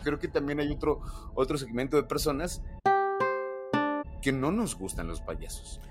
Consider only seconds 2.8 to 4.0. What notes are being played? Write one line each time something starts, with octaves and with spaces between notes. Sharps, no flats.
G4
C5
D4